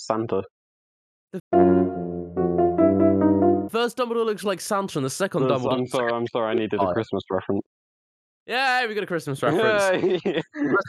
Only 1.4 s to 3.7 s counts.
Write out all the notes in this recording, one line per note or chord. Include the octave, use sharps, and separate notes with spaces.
F#2 F4
F2
F2 F#4
F4
G2 E4
E4
D#4
F4